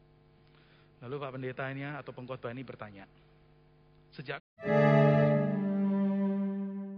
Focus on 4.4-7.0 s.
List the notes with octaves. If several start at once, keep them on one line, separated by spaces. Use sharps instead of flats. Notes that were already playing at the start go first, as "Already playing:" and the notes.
D3 A3 G#4 D5 E5
G3